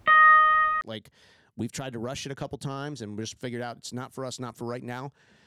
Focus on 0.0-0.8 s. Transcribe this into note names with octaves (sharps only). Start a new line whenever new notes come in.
D#5